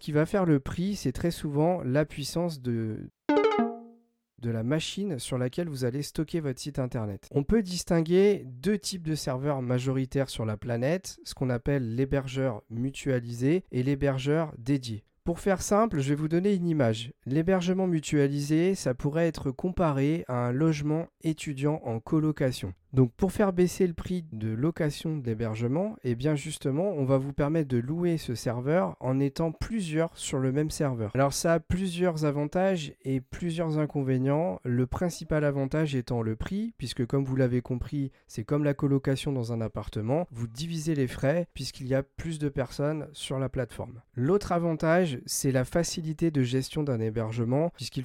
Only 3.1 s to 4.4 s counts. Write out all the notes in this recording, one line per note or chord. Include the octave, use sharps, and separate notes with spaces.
D4
G#4
A4
G#4
A#3